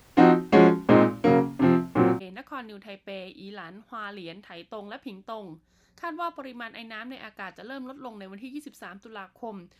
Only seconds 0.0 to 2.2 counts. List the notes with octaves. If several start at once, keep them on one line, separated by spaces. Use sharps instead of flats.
F3 C4 D#4 F#4
F3 G#3 C#4 F#4
A#2 G#3 C4 D#4
C#3 F#3 A#3
C3 F3 C4
A#2 F#3 C4